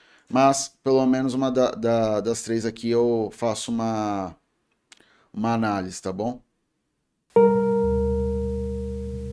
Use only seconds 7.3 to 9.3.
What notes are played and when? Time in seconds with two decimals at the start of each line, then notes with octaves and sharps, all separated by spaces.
7.36 G3 A#4
7.84 D2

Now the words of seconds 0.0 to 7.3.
Mas pelo menos uma da, da, das três aqui eu faço uma, uma análise, tá bom?